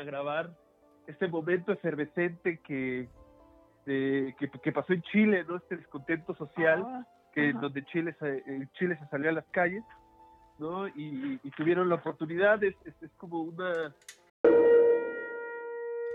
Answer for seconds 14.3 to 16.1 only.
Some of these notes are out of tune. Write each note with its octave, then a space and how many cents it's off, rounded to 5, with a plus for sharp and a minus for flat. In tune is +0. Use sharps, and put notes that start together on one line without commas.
A#4 +15